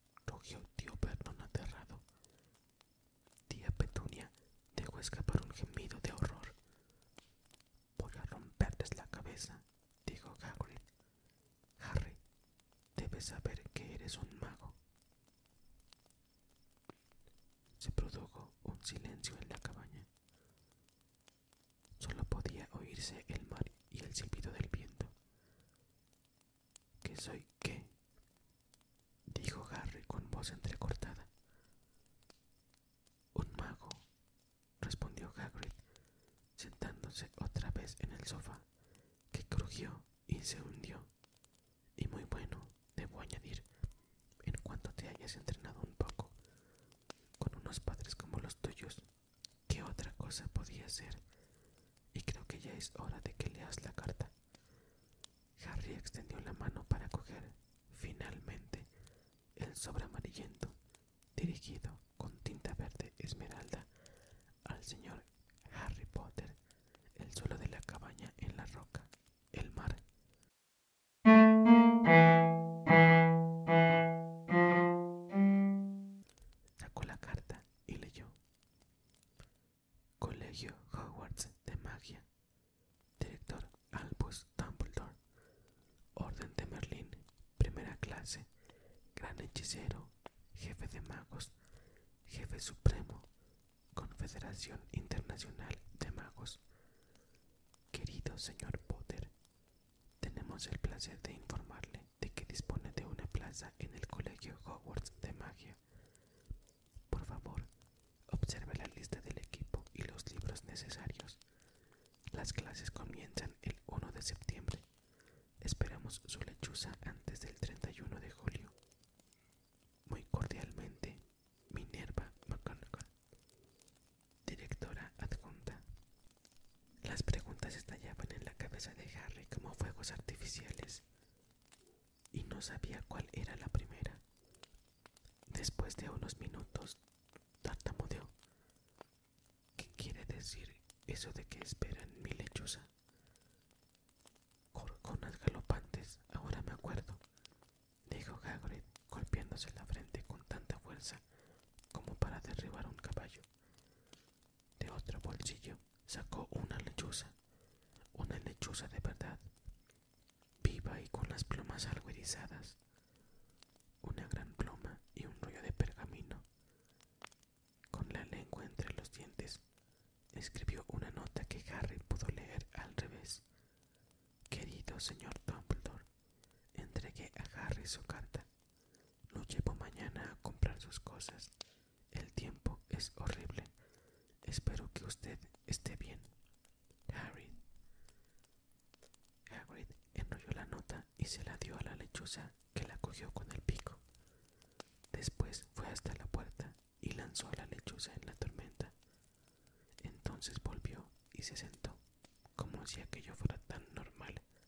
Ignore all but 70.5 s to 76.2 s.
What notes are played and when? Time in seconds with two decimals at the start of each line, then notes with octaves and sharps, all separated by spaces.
71.26 A3
71.66 A#3
72.06 E3
72.88 E3
73.68 E3
74.50 F3
75.31 G3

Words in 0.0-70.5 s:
rugió tío Vernon aterrado. Tía Petunia dejó escapar un gemido de horror. Voy a romperles la cabeza, dijo Hagrid. Harry, debes saber que eres un mago. Se produjo un silencio en la cabaña. Solo podía oírse el mar y el silbido del viento. ¿Qué soy qué? dijo Harry con voz entrecortada. Un mago, respondió Hagrid, sentándose otra vez en el sofá, que crujió y se hundió. Y muy bueno, debo añadir, en cuanto te hayas entrenado un poco, con unos padres como los tuyos, ¿qué otra cosa podía ser? Y creo que ya es hora de leas la carta. Harry extendió la mano para coger, finalmente, el sobre amarillento, dirigido con tinta verde esmeralda al señor Harry Potter, el suelo de la cabaña en la roca, el mar.